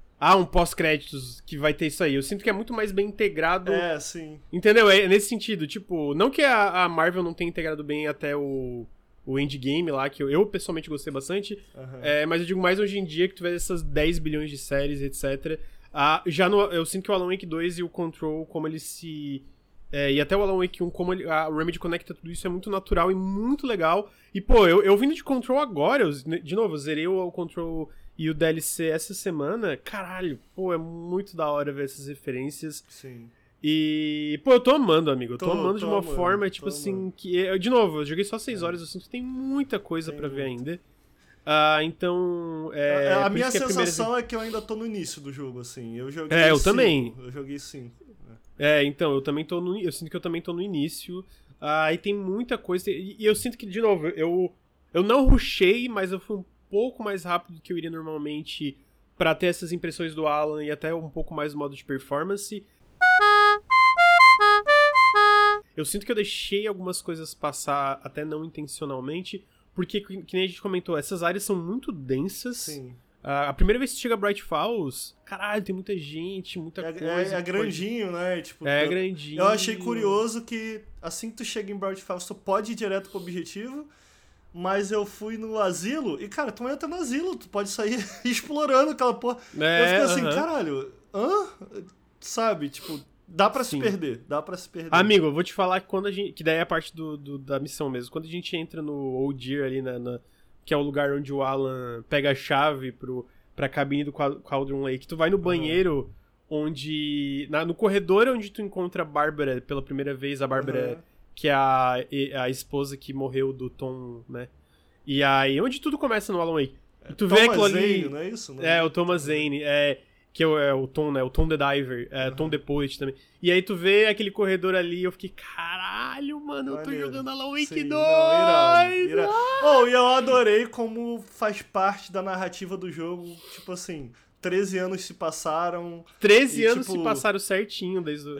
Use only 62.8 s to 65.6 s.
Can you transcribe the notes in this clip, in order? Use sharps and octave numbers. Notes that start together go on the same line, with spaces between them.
F#5
G#4
C6
F5
C6
G#4
D5
C6
G#4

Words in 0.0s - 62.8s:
Ah, um pós-créditos que vai ter isso aí. Eu sinto que é muito mais bem integrado. É, sim. Entendeu? É nesse sentido. Tipo, não que a, a Marvel não tenha integrado bem até o, o Endgame lá, que eu, eu pessoalmente gostei bastante. Aham. É, mas eu digo mais hoje em dia que tu vê essas 10 bilhões de séries, etc. Ah, já no, eu sinto que o Alan Wake 2 e o Control, como eles se É, e até o Alan Wake 1, como ele, a Remedy conecta tudo isso, é muito natural e muito legal. E, pô, eu, eu vindo de Control agora, eu, de novo, eu zerei o Control e o DLC essa semana. Caralho, pô, é muito da hora ver essas referências. Sim. E, pô, eu tô amando, amigo. Eu tô, Tô- amando tô de uma amando, forma, tipo assim, amando. que. eu- de novo, eu joguei só 6 horas, eu sinto que tem muita coisa pra ver ainda. Ah, então. É, a a minha isso que a primeira- sensação é que eu ainda tô no início do jogo, assim. Eu joguei É, eu cinco, também. Eu joguei 5. É, então, eu também tô no. Eu sinto que eu também tô no início. Aí tem muita coisa. E, e eu sinto que, de novo, eu. Eu não rushei, mas eu fui um pouco mais rápido do que eu iria normalmente pra ter essas impressões do Alan e até um pouco mais do modo de performance.